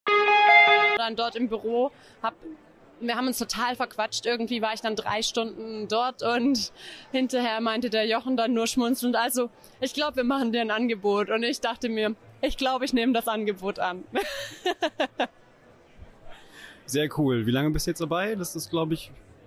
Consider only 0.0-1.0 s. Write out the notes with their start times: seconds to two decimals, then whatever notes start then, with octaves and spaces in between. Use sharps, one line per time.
0.08 G#4
0.28 G#5
0.48 F5
0.67 G#4